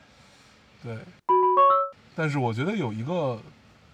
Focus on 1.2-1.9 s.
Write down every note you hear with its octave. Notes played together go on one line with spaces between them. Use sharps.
F#4 B5
B5
C#5 C#6
E6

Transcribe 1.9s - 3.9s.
但是我觉得有一个